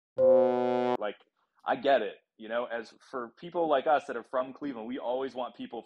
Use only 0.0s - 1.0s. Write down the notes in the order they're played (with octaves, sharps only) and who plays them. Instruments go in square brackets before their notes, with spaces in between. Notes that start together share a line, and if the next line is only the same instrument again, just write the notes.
[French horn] B2 [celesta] C5